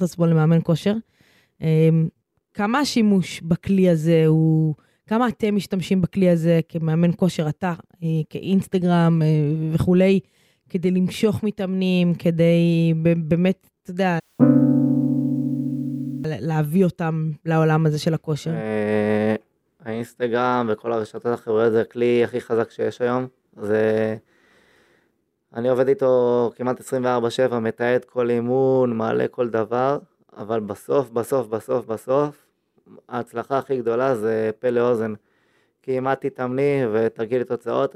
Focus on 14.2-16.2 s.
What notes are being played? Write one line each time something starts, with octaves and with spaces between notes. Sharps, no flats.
C#3 B3 C4 D4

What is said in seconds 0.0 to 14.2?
את עצמו למאמן כושר. אה, כמה השימוש בכלי הזה הוא, כמה אתם משתמשים בכלי הזה כמאמן כושר, אתה, אה, כאינסטגרם אה, וכולי, כדי למשוך מתאמנים, כדי באמת, אתה יודע,